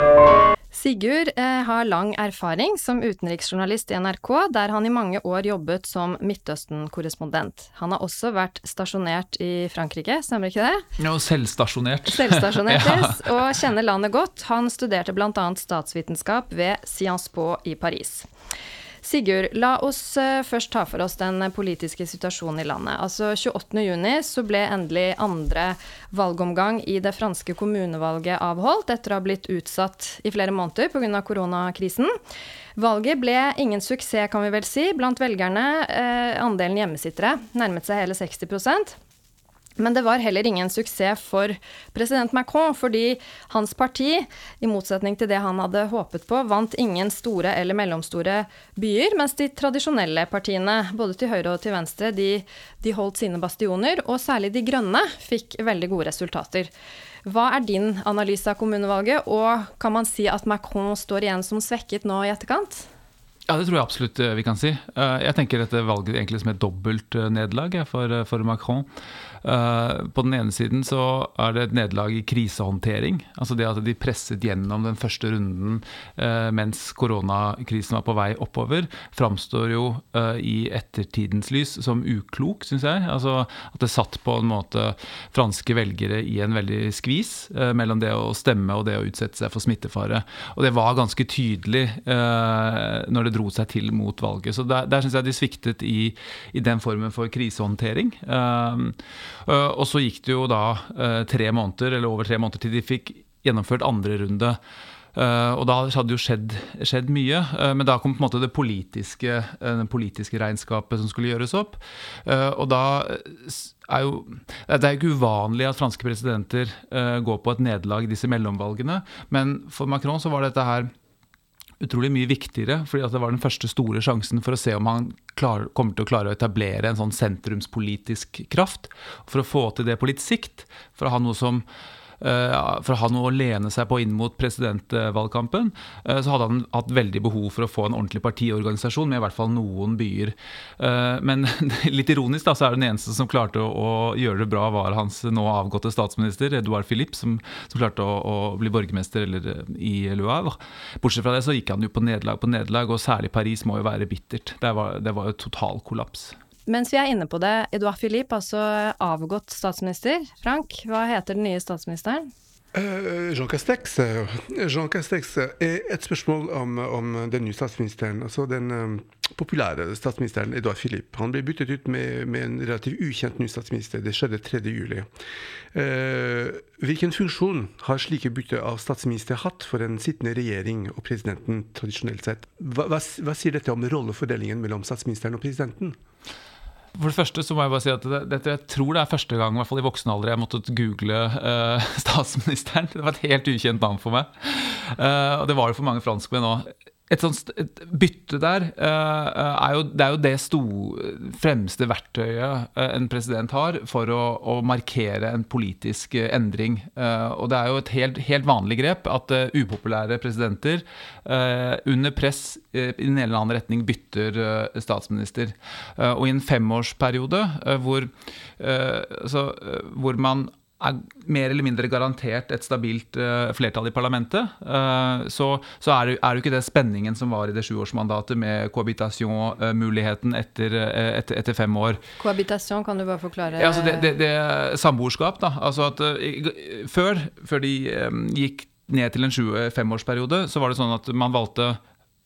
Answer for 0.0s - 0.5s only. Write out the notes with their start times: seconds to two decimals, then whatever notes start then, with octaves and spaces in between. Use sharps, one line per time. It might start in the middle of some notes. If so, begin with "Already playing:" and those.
Already playing: D3 D6
0.17 C6
0.26 D#3 G#3 B3 C#6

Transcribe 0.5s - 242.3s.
Sigurd eh, har lang erfaring som utenriksjournalist i NRK, der han i mange år jobbet som Midtøsten-korrespondent. Han har også vært stasjonert i Frankrike, stemmer ikke det? Ja, selvstasjonert. Selvstasjonert, ja. og kjenner landet godt. Han studerte bl.a. statsvitenskap ved Sciences Po i Paris. Sigurd, la oss eh, først ta for oss den politiske situasjonen i landet. Altså 28.6 så ble endelig andre valgomgang i det franske kommunevalget avholdt, etter å ha blitt utsatt i flere måneder pga. koronakrisen. Valget ble ingen suksess, kan vi vel si, blant velgerne. Eh, andelen hjemmesittere nærmet seg hele 60 men det var heller ingen suksess for president Macron, fordi hans parti, i motsetning til det han hadde håpet på, vant ingen store eller mellomstore byer, mens de tradisjonelle partiene, både til høyre og til venstre, de, de holdt sine bastioner, og særlig De grønne fikk veldig gode resultater. Hva er din analyse av kommunevalget, og kan man si at Macron står igjen som svekket nå i etterkant? Ja, det tror jeg absolutt eh, vi kan si. Eh, jeg tenker dette valget egentlig som et dobbelt eh, nederlag for, for Macron. Eh, på den ene siden så er det et nederlag i krisehåndtering. Altså det at de presset gjennom den første runden uh, mens koronakrisen var på vei oppover, framstår jo uh, i ettertidens lys som uklok, syns jeg. Altså at det satt på en måte franske velgere i en veldig skvis mellom det å stemme og det å utsette seg for smittefare. Og det var ganske tydelig når det dro seg til mot valget. Så der, der syns jeg de sviktet i, i, den formen for krisehåndtering. Uh, og så gikk det jo da eh, tre måneder, eller over tre måneder til de fikk gjennomført andre runde. Uh, og da hadde jo skjedd, skjedd mye. Men da kom på en måte det politiske, det politiske regnskapet som skulle gjøres opp. og da er jo Det er jo ikke uvanlig at franske presidenter går på et nederlag i disse mellomvalgene. Men for Macron så var dette her utrolig mye viktigere, fordi det var den første store sjansen for å se om han klar, kommer til å klare å etablere en sånn sentrumspolitisk kraft. For å få til det på litt sikt, for å ha noe som for å ha noe å lene seg på inn mot presidentvalgkampen, eh, så hadde han hatt veldig behov for å få en ordentlig partiorganisasjon med i hvert fall noen byer. Eh, men litt ironisk da, så er den eneste som klarte å, gjøre det bra, var hans nå avgåtte statsminister, Edouard Philippe, som, som klarte å, å, bli borgermester eller, i Le Havre. Bortsett fra det så gikk han jo på nederlag på nederlag, og særlig Paris må jo være bittert. Det var, det var jo total kollaps. Mens vi er inne på det, Edouard Philippe, altså avgått statsminister. Frank, hva heter den nye statsministeren? Uh, Jean Castex. Jean Castex er et spørsmål om, om den nye statsministeren. Altså den um, populære statsministeren Edouard Philippe. Han ble byttet ut med, med en relativt ukjent ny statsminister. Det skjedde 3.7. Uh, hvilken funksjon har slike bytte av statsminister hatt for en sittende regjering og presidenten tradisjonelt sett? Hva, hva, hva sier dette om rollefordelingen mellom statsministeren og presidenten? For det første så må jeg bare si at det, dette, jeg tror det er første gang i hvert fall i voksen alder jeg måtte google uh, statsministeren. Det var et helt ukjent navn for meg. Uh, og det var det for mange franskmenn òg et sånt et bytte der uh, er, jo, det er jo det sto, fremste verktøyet uh, en president har for å, å markere en politisk uh, endring. og det er jo et helt, helt vanlig grep at upopulære presidenter under press i en eller annen retning bytter statsminister. og i en femårsperiode hvor, altså, hvor man er mer eller mindre garantert et stabilt uh, flertall i parlamentet, uh, så, så, er, det, er det jo ikke det spenningen som var i det sjuårsmandatet med cohabitation-muligheten etter, uh, etter, etter, fem år. Cohabitation, kan du bare forklare? Ja, altså det, det, det Samboerskap, da. Altså at før, før de gikk ned til en femårsperiode så var det sånn at man valgte